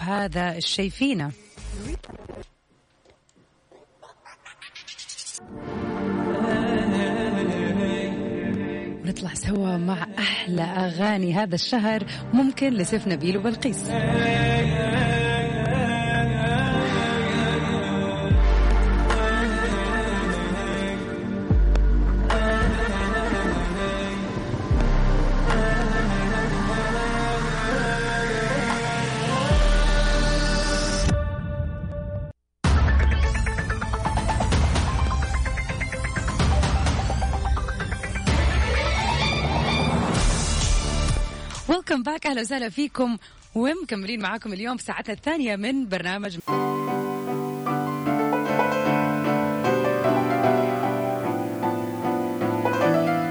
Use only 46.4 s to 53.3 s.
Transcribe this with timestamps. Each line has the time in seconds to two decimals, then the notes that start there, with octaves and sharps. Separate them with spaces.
46.48 D3 G3 B3 C6
46.87 D3 G3 B3
47.27 D3 G3 B3
47.66 D3 G3 B3 D6
47.87 C6
48.06 D3 A3 D4 F5
48.19 A4
48.33 B4
48.45 D3 A3 D4 C5
48.59 B4
48.72 C5
48.85 D3 A3 D4
49.24 D3 A3 D4
49.64 B2 G3 B3 D4 C5
49.84 D5
50.04 B2 G3 B3 D4 E5
50.16 G5
50.30 F5
50.43 B2 G3 B3 D4 E5
50.57 E5
50.70 F5
50.83 B2 G3 B3 D4 G5
51.22 A2 F3 B3 D4
51.62 A2 F3 B3 D4 A5
52.02 A2 F3 B3 D4
52.41 A2 F3 B3 D4
52.65 B4
52.73 C5
52.81 E3 B3 D4 D5
52.94 E5
53.07 F5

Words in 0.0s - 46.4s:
هذا الشيء فينا. نطلع سوا مع أحلى أغاني هذا الشهر ممكن لسيف نبيل وبلقيس. أهلا وسهلا فيكم ومكملين معاكم اليوم في ساعتنا الثانية من برنامج